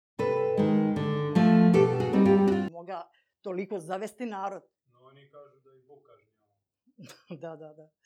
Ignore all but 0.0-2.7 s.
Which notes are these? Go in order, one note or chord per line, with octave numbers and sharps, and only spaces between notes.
C3 A4 B4
D#3 G#3
D3
F3 A3
B2 G4 A4
F#4 G#4
G3 C4 D#4
F4 G4
F#4
F4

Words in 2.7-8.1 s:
mogao toliko zavesti narod. No oni kažu da i Bog kažnjava. da, da, da.